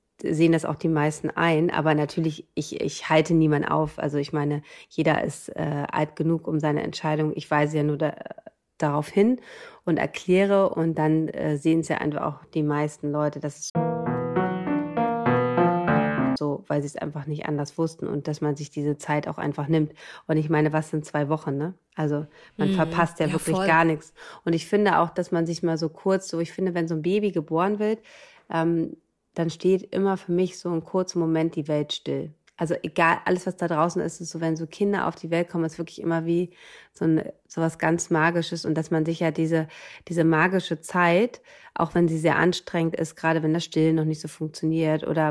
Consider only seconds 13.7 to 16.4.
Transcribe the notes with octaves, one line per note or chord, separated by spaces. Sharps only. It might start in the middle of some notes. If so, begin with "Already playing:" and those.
E3 A#3
B2
F#3
D4
A#3
B2
F3
D2
C3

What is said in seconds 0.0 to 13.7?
sehen das auch die meisten ein. Aber natürlich, ich, ich halte niemand auf. Also ich meine, jeder ist äh, alt genug um seine Entscheidung. Ich weise ja nur da, darauf hin und erkläre und dann äh, sehen es ja einfach auch die meisten Leute, dass es